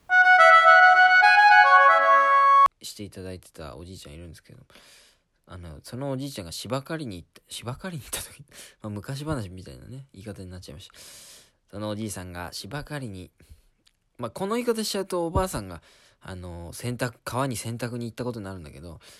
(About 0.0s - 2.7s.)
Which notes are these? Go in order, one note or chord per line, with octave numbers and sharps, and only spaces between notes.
F#5
F#5
E5
E5
F#5
F#5
F#5
F#5
G#5
G#5
F#5
C#5
C#5
E5
C#5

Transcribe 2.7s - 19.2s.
していただいてたおじいちゃんいるんですけど、あの、そのおじいちゃんが芝刈りに行った、芝刈りに行った時、まあ昔話みたいなね、言い方になっちゃいました。そのおじいさんが芝刈りに、まあこの言い方しちゃうとおばあさんが、あの、洗濯、川に洗濯に行ったことになるんだけど、